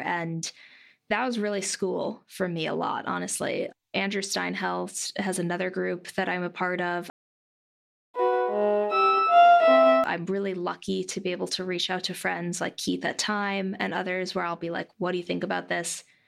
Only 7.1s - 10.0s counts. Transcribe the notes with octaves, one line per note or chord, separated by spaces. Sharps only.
F#4 B4
G#3
G4 E6
F5
C4 E5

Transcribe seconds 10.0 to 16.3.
I'm really lucky to be able to reach out to friends like Keith at Time and others where I'll be like, what do you think about this?